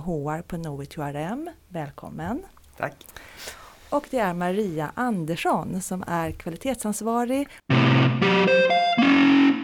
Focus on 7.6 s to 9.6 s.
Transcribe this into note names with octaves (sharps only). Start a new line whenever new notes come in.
A2 C3
F#3 G4
C5
F5
A#3 C#4